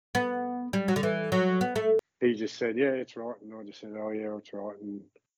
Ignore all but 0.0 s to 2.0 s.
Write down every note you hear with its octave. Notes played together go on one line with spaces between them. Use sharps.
B3
G3
F#3
D3
E3
F#3
B3
A3